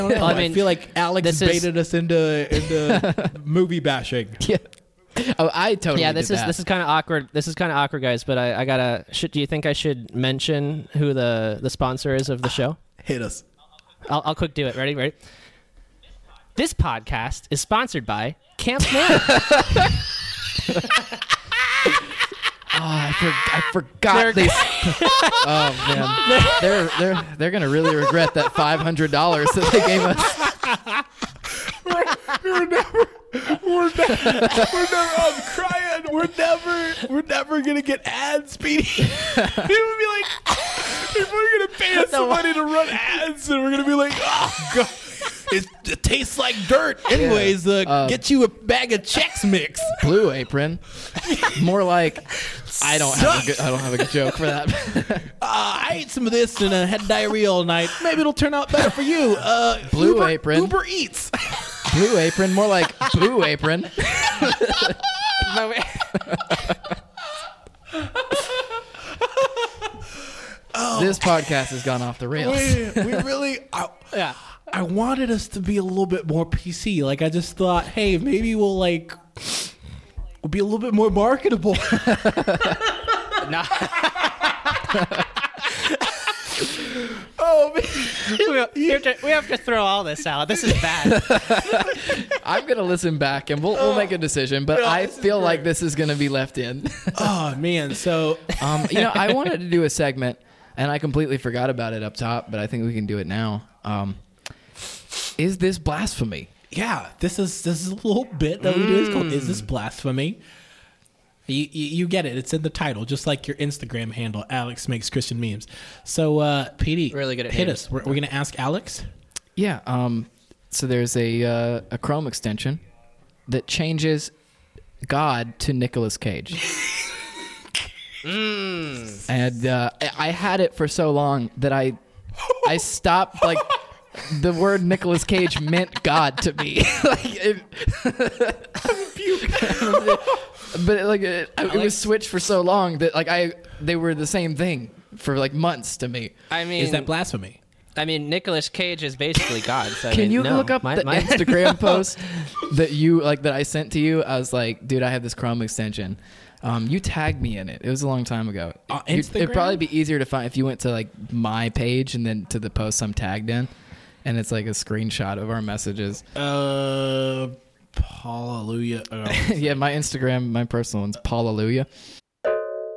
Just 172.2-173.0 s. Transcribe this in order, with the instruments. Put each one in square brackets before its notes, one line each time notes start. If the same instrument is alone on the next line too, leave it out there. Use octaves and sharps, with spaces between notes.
[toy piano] F#4 A4 C5 C#5 D#5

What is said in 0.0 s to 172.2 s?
don't know. Well, I I, feel like Alex this is- baited us into into movie bashing. yeah. Oh, I totally. yeah, this did is that. this is kind of awkward. This is kind of awkward, guys. But I, I gotta. Should do you think I should mention who the the sponsor is of the show? Hit us. I'll, I'll quick do it. Ready? Ready? This podcast is sponsored by Camp Manna. Oh, I, for, I forgot they. oh man, they're they're they're gonna really regret that five hundred dollars that they gave us. we're never, we're never, we're never, I'm crying. We're never, we're never gonna get ads, Speedy. People would be like, people are gonna pay us some money to run ads, and we're gonna be like, oh god, it, it tastes like dirt. Anyways, uh, Um, get you a bag of Chex Mix. Blue Apron, more like I don't have a good, I don't have a good joke for that. Uh, I ate some of this and I had diarrhea all night. Maybe it'll turn out better for you. Uh, Blue Uber, Apron. Uber Eats. Blue Apron, more like Blue Apron. This podcast has gone off the rails. we, we really. I, Yeah. I wanted us to be a little bit more PC. Like I just thought, hey, maybe we'll like we'll be a little bit more marketable. No. oh man. we, have to, we have to throw all this out. This is bad. I'm gonna listen back and we'll we'll make a decision, but No, I this is feel like this is gonna be left in. Oh man. So um, you know, I wanted to do a segment and I completely forgot about it up top, but I think we can do it now. Um, is this blasphemy? yeah, this is this is a little bit that we do. It's called "Is This Blasphemy?" You, you, you get it. It's in the title, just like your Instagram handle. Alex makes Christian memes. So, uh, Petey, Really good at hit names. us. We're, we're gonna ask Alex. Yeah. Um, so there's a uh, a Chrome extension that changes God to Nicolas Cage. And uh, I I had it for so long that I I stopped like the word Nicolas Cage meant God to me. like it, but like it, it was switched for so long that like I they were the same thing for like months to me. I mean, Is that blasphemy? I mean, Nicolas Cage is basically God. So I Can mean, you no. look up My- the my- Instagram post that you like that I sent to you? I was like, dude, I have this Chrome extension. Um, you tagged me in it. It was a long time ago. On You- Instagram? It'd probably be easier to find if you went to like my page and then to the post I'm tagged in, and it's like a screenshot of our messages. Uh, hallelujah. Oh, yeah, my Instagram, my personal one's Paulaluya.